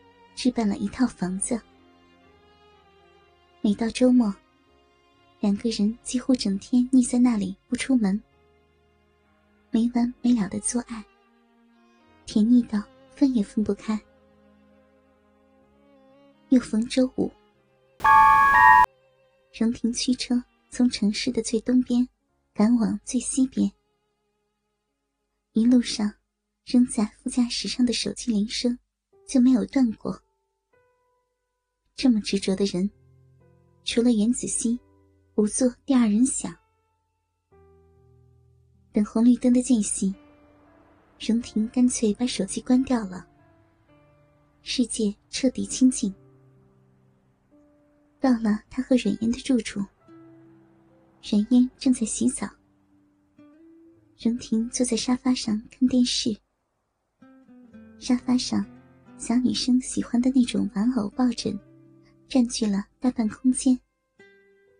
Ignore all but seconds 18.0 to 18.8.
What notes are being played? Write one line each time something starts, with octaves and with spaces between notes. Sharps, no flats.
A5 C#6 D6 G#6
A5 B5 A#6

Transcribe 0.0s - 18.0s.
置办了一套房子。每到周末，两个人几乎整天腻在那里不出门，没完没了的做爱，甜蜜到分也分不开。又逢周五，